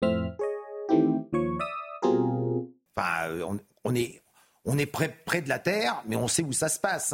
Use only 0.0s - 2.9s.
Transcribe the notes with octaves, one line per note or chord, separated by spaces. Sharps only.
F2 A2 C4 E5 F6
G#4 C#5 D#5
D#3 E3 A3 C4 E4 G4
D#2 F3 C#5 C#6
D5 E5 D#6 E6
B2 G3 C4 F4 G#4 A#4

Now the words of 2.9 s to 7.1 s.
Enfin, on, est, on est près, près de la Terre, mais on sait où ça se passe.